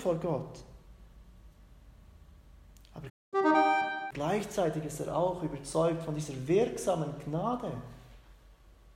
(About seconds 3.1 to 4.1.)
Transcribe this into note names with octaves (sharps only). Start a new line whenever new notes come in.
G4
D#4
G5